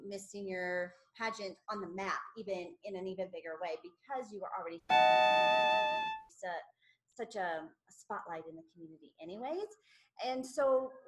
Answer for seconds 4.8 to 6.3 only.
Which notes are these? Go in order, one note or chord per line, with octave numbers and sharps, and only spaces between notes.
D#5 F#5 A5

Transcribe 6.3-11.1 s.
set such a, a spotlight in the community, anyways. And so,